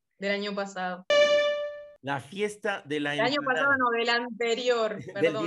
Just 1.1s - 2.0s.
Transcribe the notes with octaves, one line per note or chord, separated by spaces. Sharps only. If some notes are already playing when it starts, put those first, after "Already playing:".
Already playing: D5